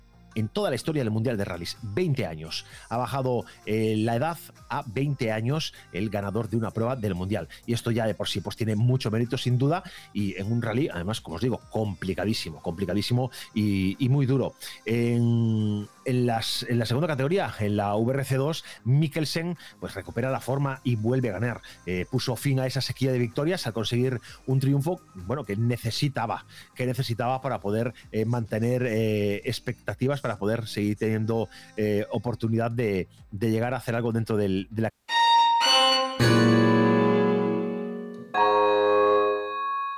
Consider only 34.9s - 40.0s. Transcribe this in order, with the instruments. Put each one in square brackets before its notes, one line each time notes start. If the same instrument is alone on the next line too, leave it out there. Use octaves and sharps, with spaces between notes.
[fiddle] A#5
C4 F#6
[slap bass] A#2 [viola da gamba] F#3 G#3 A#3 [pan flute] E4 [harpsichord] B4 C#5 D5
[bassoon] G#2 [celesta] F#5 A#5 [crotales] C#6 G#6